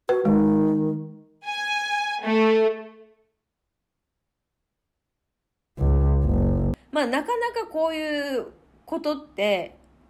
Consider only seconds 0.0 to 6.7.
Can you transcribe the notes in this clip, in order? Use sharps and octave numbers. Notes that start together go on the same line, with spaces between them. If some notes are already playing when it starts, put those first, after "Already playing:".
F#4 B4
D#3 G#3
G#5
A3
C#2
F#1